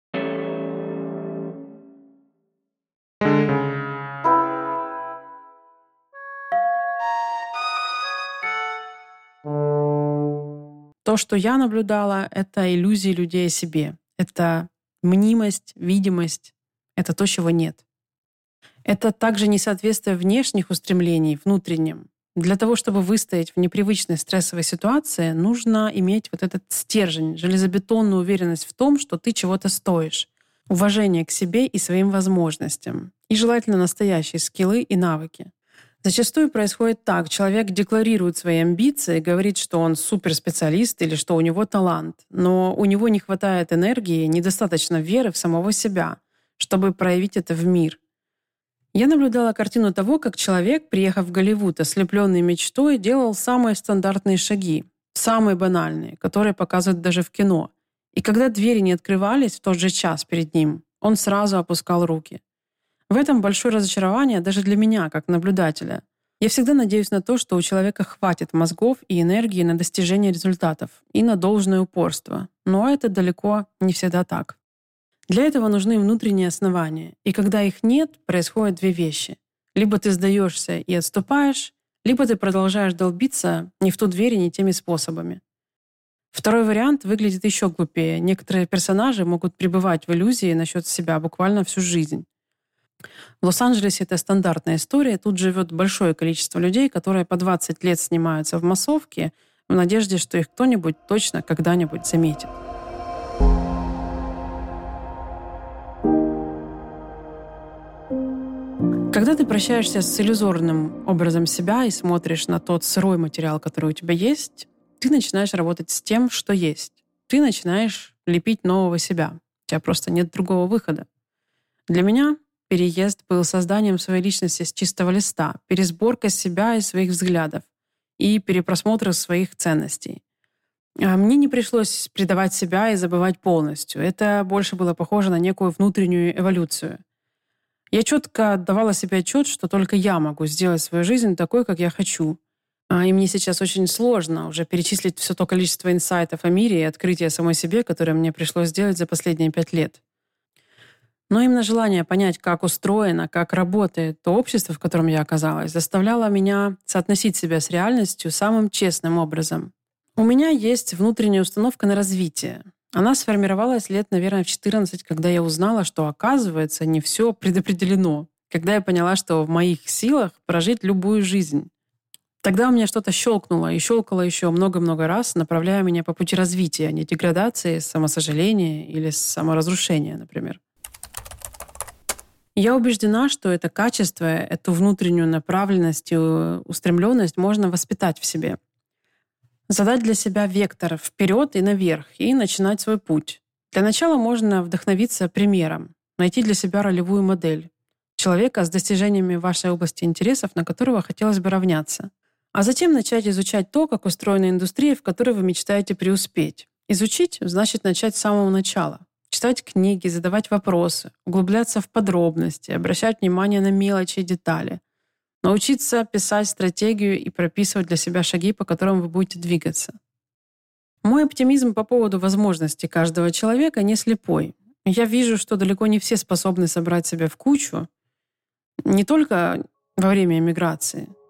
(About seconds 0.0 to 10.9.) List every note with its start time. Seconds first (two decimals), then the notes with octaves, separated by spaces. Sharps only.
0.14 E3 G3 A3 C#4 A4 C#5
3.21 D3 G#3
3.49 C#3
4.24 E4 B4 G5
6.15 C#5
6.52 F5
7.01 A#5
7.55 F#5 D#6
8.03 C#5
8.43 A4 F#5 C#7
9.46 D3